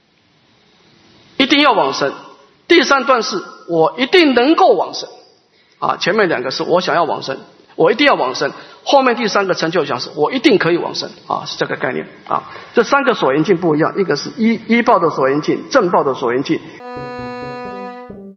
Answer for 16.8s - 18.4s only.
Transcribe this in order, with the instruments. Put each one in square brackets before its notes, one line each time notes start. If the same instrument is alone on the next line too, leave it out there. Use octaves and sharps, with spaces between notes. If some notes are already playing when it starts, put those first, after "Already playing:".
Already playing: [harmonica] B3
[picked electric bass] C#3
B2
C#3
G3
G3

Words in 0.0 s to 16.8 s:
一定要往生，第三段是我一定能够往生。啊，前面两个是我想要往生，我一定要往生。后面第三个成就想是我一定可以往生。啊，是这个概念。啊，这三个所缘境不一样，一个是依依报的所缘境，正报的所缘境，